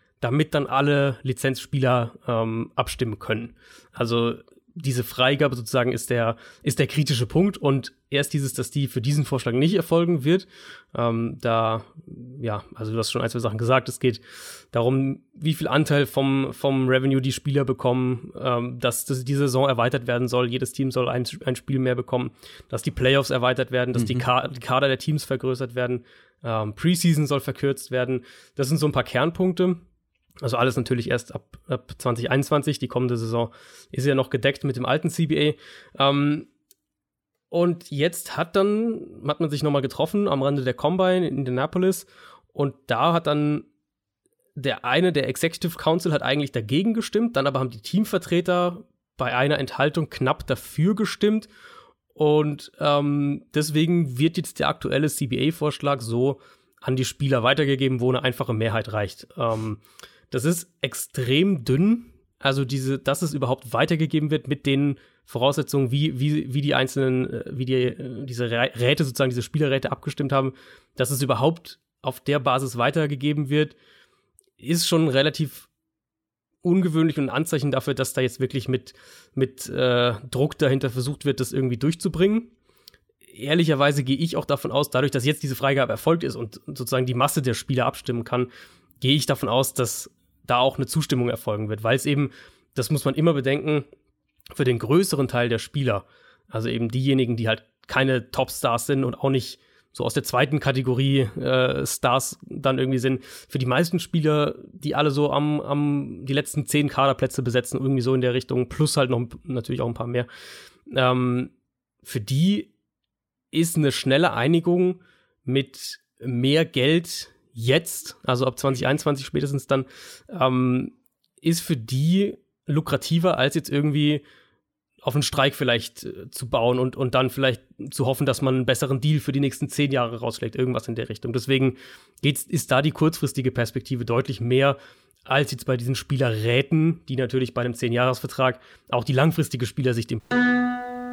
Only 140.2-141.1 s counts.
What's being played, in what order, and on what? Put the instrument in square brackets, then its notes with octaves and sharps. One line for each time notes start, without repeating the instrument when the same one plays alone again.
[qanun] B3